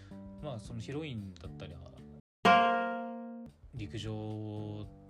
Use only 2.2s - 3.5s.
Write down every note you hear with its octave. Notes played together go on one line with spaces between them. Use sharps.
A#3 A#4 C5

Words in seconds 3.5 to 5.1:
陸上